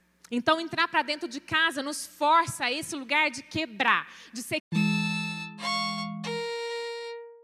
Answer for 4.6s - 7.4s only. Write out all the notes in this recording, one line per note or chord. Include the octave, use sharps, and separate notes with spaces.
E3 G#3 A5 E6
F5 C#6
A#4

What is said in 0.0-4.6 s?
Então, entrar para dentro de casa nos força a esse lugar de quebrar, de ser